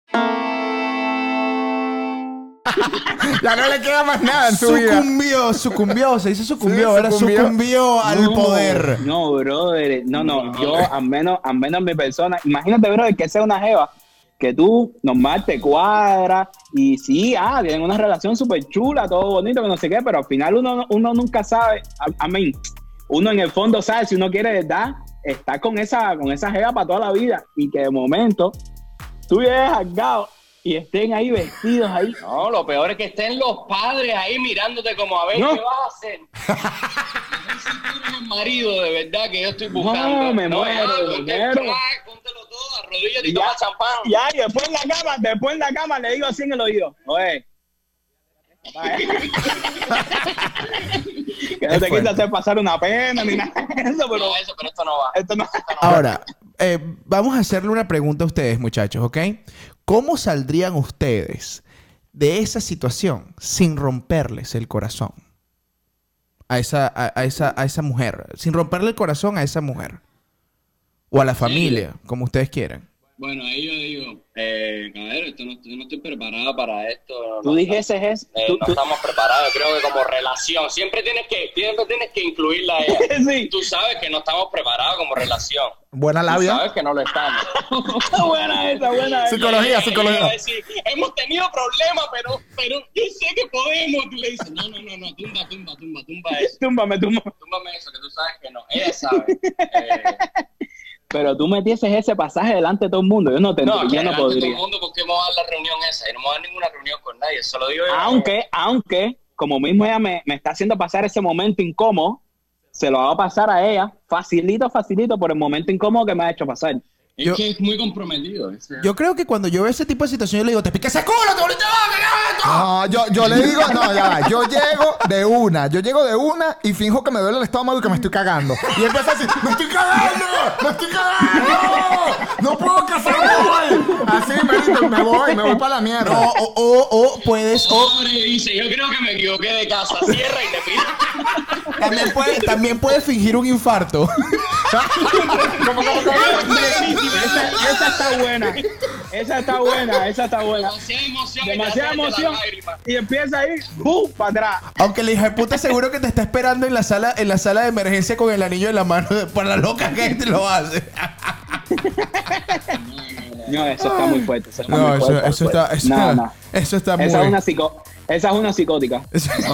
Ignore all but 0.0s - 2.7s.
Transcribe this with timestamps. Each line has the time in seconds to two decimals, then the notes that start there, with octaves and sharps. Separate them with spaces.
0.14 A3 A#3 C4 E4 A4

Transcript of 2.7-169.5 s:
ya no le queda más nada en su vida. Sucumbió, sucumbió, se dice sucumbió, Sí, ¿verdad? sucumbió. Sucumbió al No, poder. No, brother. No, no. Yo, al menos, al menos mi persona. Imagínate, brother, que sea una jeva que tú normal te cuadras y sí, ah, tienen una relación súper chula, todo bonito, que no sé qué, pero al final uno, uno nunca sabe. A mí, uno en el fondo sabe si uno quiere, ¿verdad? Estar con esa, con esa jeva para toda la vida y que de momento tú llegues cargado y estén ahí vestidos ahí. No, lo peor es que estén los padres ahí mirándote como a ver No. qué vas a hacer. Si tú eres el marido de verdad que yo estoy buscando. No, me muero, ya, me ponte el muero. flag, póntelo todo, arrodíllate y Ya, toma champán. ya, y después en la cama, después en la cama le digo así en el oído, oye. que no te quita hacer pasar una pena ni nada de eso, pero No, eso, pero esto no va. esto no. Ahora, eh, vamos a hacerle una pregunta a ustedes, muchachos, ¿ok? ¿Cómo saldrían ustedes de esa situación sin romperles el corazón? A esa, a, a esa, a esa mujer. Sin romperle el corazón a esa mujer. O a la familia, como ustedes quieran. Bueno, ahí yo digo, eh, caballero, esto no, yo no estoy preparado para esto. Tú no, dijiste eso. eh, tú- no tú- estamos preparados, creo que como relación, siempre tienes que, siempre tienes que incluirla a ella. Sí. Tú sabes que no estamos preparados como relación. Buena Tú labia. sabes que no lo estamos. buena esa, buena esa. Psicología, psicología. decir, hemos tenido problemas, pero, pero yo sé que podemos. Tú le dices, no, no, no, no, tumba, tumba, tumba, tumba eso. Túmbame, túmbame. Túmbame eso, que tú sabes que no. Ella sabe. Eh, Pero tú metieses ese pasaje delante de todo el mundo. Yo no te no, yo no delante de todo podría. el mundo, porque me a dar la reunión esa? Y no me voy a dar ninguna reunión con nadie, eso lo digo yo. Aunque, aunque, como mismo ella me, me está haciendo pasar ese momento incómodo, se lo va a pasar a ella, facilito, facilito, por el momento incómodo que me ha hecho pasar. Es Yo- que es muy comprometido. ese- Yo creo que cuando yo veo ese tipo de situación, yo le digo, te pica ese culo, te volviste loca, ¿qué es esto?" No, yo, yo le digo, no, ya va. Yo llego de una, yo llego de una y finjo que me duele el estómago y que me estoy cagando. Y empieza así, ¡me estoy cagando! ¡Me estoy cagando! ¡No puedo casarme hoy! Así, me, me voy, me voy para la mierda. No, o, o, o puedes, o Pobre, dice, yo creo que me equivoqué de casa. Cierra y te pido. también puedes, también puedes fingir un infarto. ¿Cómo, cómo, cómo? Esa, esa está buena. Esa está buena, esa está buena. Demasiada emoción. Demasiada emoción. Lágrimas. Y empieza ahí, ¡bum! para atrás. Aunque la hija de puta seguro que te está esperando en la sala, en la sala de emergencia con el anillo en la mano por la loca que te lo hace. No, eso está muy fuerte. Eso está No, muy eso, fuerte, eso fuerte. está, eso, No, no. eso está muy. Esa es una psico, esa es una psicótica.